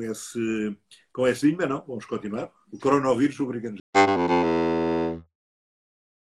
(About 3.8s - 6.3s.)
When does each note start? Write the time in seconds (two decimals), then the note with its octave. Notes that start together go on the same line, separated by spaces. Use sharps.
3.95 G2
4.07 G2
4.16 F2
4.28 F2
4.43 E2